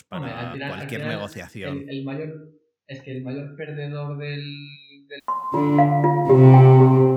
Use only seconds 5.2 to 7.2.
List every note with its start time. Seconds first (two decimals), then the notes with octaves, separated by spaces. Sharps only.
5.28 C6
5.53 D3 F4
5.78 F5
6.04 F4
6.29 C3 G4
6.54 G5
6.80 G4